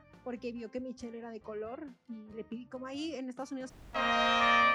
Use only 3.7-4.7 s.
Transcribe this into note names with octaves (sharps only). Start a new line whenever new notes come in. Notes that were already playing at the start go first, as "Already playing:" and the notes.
A#3 C4 D#5
D5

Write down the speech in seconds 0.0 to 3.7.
porque vio que Michelle era de color y le pidió, como ahí en Estados Unidos